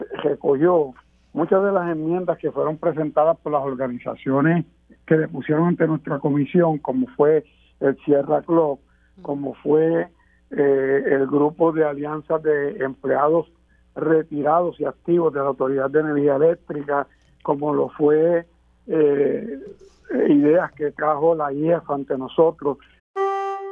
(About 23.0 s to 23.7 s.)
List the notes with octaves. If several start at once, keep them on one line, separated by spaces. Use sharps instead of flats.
G4